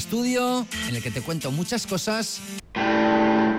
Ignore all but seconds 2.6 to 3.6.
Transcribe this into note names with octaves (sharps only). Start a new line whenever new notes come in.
A2 G3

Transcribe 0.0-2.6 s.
estudio en el que te cuento muchas cosas